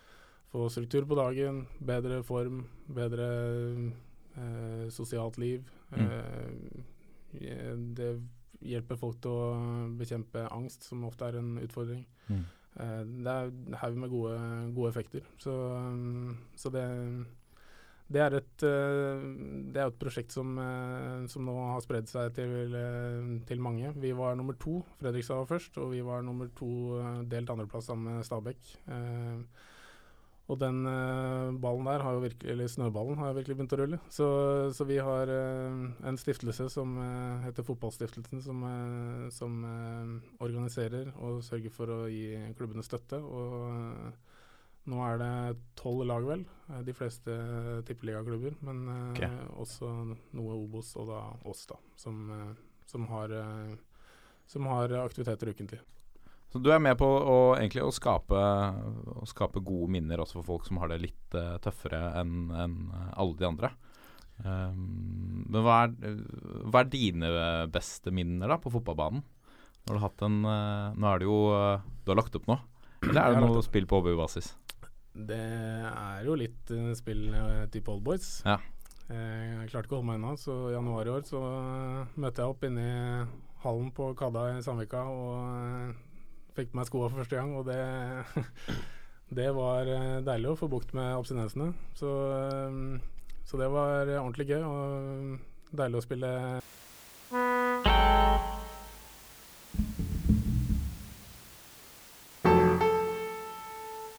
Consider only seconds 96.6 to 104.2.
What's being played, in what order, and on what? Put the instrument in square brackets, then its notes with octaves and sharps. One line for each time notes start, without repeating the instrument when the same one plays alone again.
[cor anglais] B3
[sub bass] G#1 [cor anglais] F#3 [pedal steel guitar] G#3 A4 G5
[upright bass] G1 G#3
F2
D3 E3
D2 A2
B1 G2
C#2 C#4
[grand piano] F1 F#3 A4 A5
A4